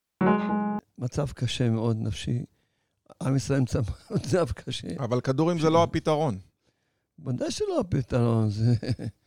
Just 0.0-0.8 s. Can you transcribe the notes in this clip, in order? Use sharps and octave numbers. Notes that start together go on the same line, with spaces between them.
F#3
G#3
G#3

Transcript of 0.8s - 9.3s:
מצב קשה מאוד נפשי. עם ישראל נמצא במצב קשה. אבל כדורים זה לא הפתרון. ודאי שלא הפתרון, זה...